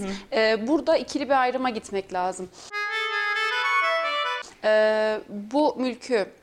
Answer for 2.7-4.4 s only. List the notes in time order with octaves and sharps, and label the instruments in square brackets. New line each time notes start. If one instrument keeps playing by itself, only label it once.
[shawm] G#4
A4
G#4
A4
B4
C#6
E5
D5
B4